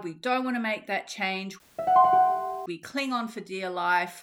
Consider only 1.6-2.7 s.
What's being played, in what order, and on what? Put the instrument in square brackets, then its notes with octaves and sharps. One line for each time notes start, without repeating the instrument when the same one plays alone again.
[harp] E5
F#5
C6
F#5
G4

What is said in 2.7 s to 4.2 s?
We cling on for dear life.